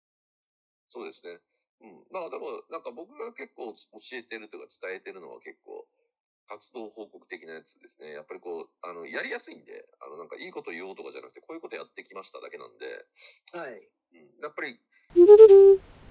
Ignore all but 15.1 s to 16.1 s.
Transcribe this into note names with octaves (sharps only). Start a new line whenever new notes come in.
F4
G#4
A4
G4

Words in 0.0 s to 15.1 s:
そうですね。うん。まあでも、なんか僕が結構教えてるというか伝えてるのは結構、活動報告的なやつですね。やっぱりこう、あの、やりやすいんで、あの、なんかいいこと言おうとかじゃなくて、こういうことやってきましただけなんで、はい。うん、やっぱり、